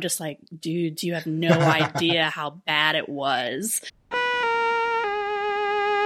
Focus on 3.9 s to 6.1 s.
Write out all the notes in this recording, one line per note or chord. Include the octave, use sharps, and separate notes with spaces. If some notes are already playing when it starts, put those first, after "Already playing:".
B4
A#4
G#4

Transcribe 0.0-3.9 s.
just like, dude, you have no idea how bad it was.